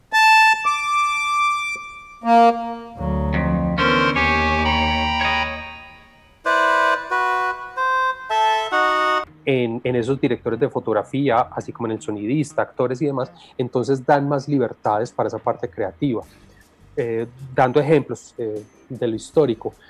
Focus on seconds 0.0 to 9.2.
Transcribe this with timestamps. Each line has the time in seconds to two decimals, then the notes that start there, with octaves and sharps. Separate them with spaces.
0.13 A5
0.66 D6
2.24 A#3
2.97 D2 F#3
3.34 F2
3.78 D3 E3 B3 C#4 A#4 C5 C6
4.16 D#2 G4 C#5 G#5
4.64 G5 A#5 B5
5.21 C#5 D#5
6.45 E4 B4 C5 D5
7.11 F#4 B4
7.77 C5
8.30 A4 E5 A5
8.72 D#4 F#4 F#5